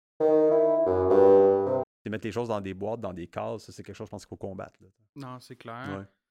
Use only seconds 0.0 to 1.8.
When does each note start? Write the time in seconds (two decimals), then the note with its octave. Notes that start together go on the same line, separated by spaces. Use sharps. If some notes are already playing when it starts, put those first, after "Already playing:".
0.20 D#3
0.51 E4
0.86 F#2
1.10 G2
1.66 C3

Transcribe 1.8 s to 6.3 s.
mettre les choses dans des boîtes, dans des cases, ça, c'est quelque chose, je pense, qu'il faut combattre. Non, c'est clair.